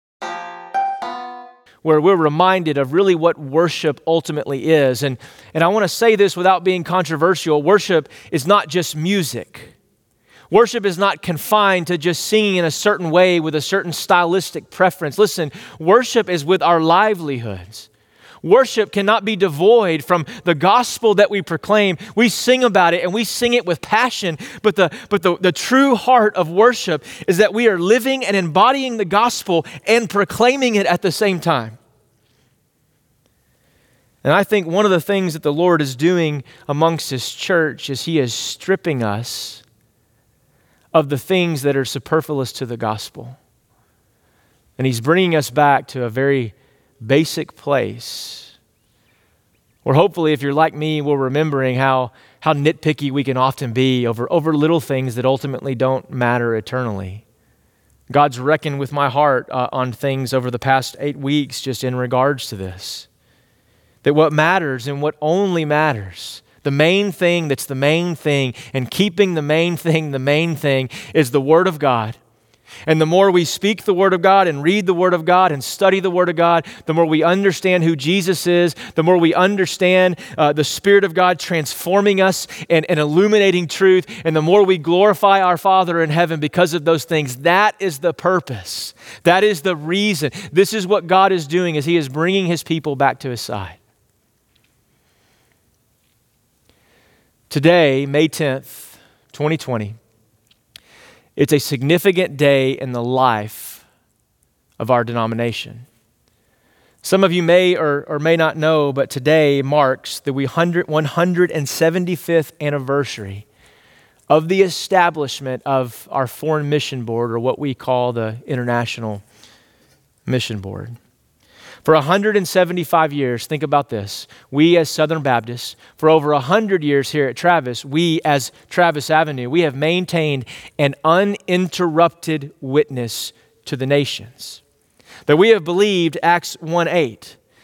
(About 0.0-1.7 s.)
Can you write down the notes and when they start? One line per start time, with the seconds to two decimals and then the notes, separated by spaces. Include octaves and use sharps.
0.22 F3 A#3 G4
0.74 G5
1.02 B3 F4